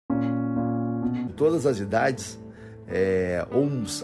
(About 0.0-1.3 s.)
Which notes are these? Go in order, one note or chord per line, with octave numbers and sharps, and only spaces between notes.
A#2 C#4
A#2
B2